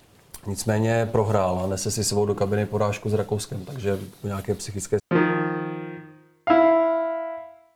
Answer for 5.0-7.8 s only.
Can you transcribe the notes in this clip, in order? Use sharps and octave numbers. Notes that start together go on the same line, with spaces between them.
D#3 F3
E4 F5